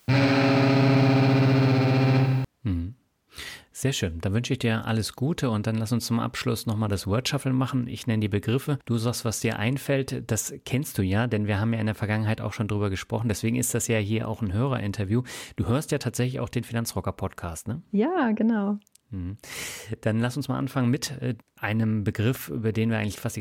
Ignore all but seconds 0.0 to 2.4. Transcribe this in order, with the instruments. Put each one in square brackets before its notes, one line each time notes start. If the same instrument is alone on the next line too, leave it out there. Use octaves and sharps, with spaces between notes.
[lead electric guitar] C3 C#4